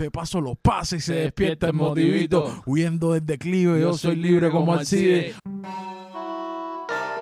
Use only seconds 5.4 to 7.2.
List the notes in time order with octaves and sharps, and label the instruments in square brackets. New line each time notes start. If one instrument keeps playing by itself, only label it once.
[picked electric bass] G3
[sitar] F#3
[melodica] E4 F#4
[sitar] C3 D#4 E5 [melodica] G3 [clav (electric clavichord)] A#4 D5 A5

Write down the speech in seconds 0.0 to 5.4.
Te paso los pases y se despierta el motivito. Huyendo del declive, yo, soy libre como Alcide.